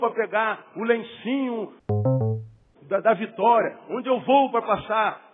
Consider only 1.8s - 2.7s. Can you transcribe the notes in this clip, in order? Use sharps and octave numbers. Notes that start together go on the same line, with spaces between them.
G#2
C3
A2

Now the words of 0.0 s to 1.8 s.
para pegar o lencinho